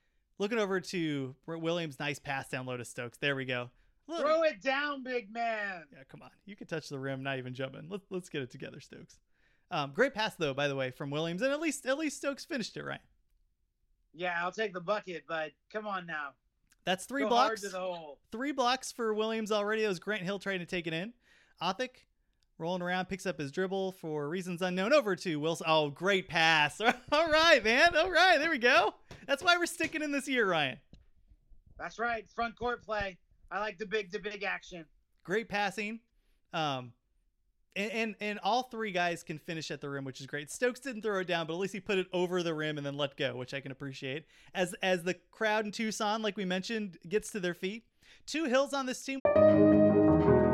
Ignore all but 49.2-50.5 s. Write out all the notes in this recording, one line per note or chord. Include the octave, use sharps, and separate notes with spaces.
D5
G#2 D#5
D#3 G#3
G#2 D#5
D#3 G#3
E2
B2 G#3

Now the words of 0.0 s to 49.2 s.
looking over to Williams. Nice pass down low to Stokes. There we go. Look. Throw it down, big man. Yeah, come on. You can touch the rim, not even jumping. Let's let's get it together, Stokes. Um, great pass though, by the way, from Williams, and at least at least Stokes finished it right. Yeah, I'll take the bucket, but come on now. That's three Go blocks. to the hole. Three blocks for Williams already. That was Grant Hill trying to take it in. Othick rolling around, picks up his dribble for reasons unknown over to Wilson. Oh, great pass. All right, man. All right, there we go. That's why we're sticking in this year, Ryan. That's right. Front court play. I like the big, the big action. Great passing. Um, and, and and all three guys can finish at the rim, which is great. Stokes didn't throw it down, but at least he put it over the rim and then let go, which I can appreciate. As as the crowd in Tucson, like we mentioned, gets to their feet. Two Hills on this team.